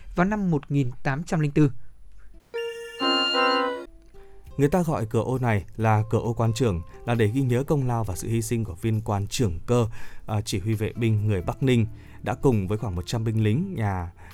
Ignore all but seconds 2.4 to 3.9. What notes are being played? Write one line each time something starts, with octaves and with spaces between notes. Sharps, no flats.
A#4 A6 F7
C4 C#4 F4 D#5 F6
C4 B4